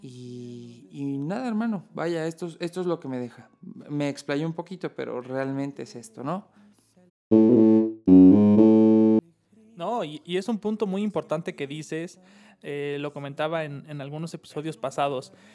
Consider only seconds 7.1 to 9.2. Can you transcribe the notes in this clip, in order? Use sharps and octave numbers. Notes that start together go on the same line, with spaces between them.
A2
B2
A2
F#2
G#2
A2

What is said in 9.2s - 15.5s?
No, y, es un punto muy importante que dices, eh, lo comentaba en, algunos episodios pasados.